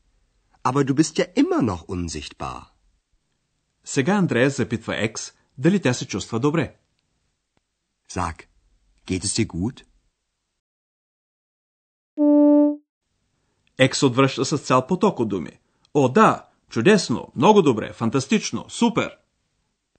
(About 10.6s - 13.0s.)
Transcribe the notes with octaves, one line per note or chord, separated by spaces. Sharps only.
D4